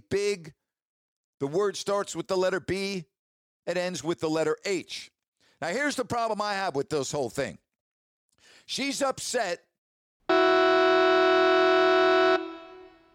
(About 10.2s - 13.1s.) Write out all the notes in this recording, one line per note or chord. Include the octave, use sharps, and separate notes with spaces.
E4 F#4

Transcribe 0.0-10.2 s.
big, the word starts with the letter B, it ends with the letter H. Now, here's the problem I have with this whole thing. She's upset